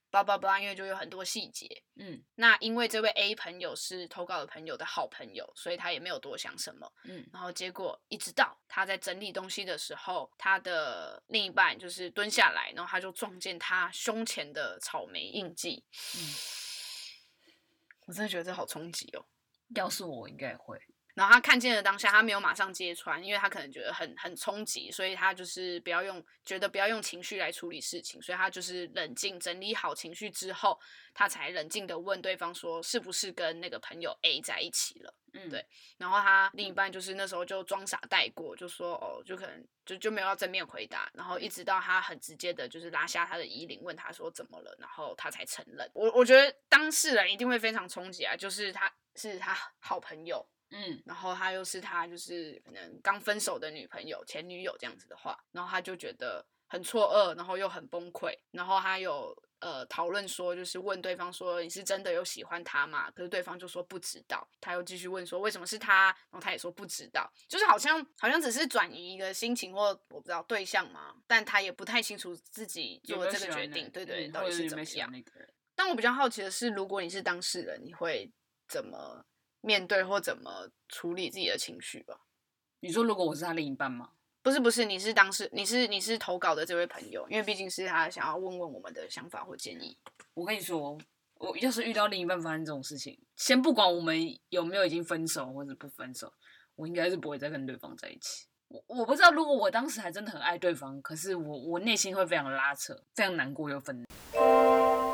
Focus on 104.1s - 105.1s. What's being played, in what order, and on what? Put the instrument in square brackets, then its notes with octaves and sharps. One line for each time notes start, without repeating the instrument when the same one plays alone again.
[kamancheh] C4 A#4 [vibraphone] D5 E5 C6